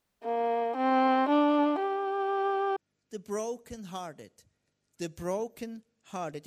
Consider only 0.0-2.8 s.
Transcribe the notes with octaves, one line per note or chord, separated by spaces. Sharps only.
A#3
C4
D4
G4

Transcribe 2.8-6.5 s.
the broken-hearted. The broken-hearted.